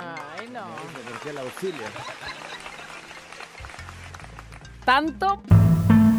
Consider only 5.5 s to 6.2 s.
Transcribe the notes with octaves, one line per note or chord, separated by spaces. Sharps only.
G#2 E3
A3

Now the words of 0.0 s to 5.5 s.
Ay, no. Dice por qué el auxilio. Tanto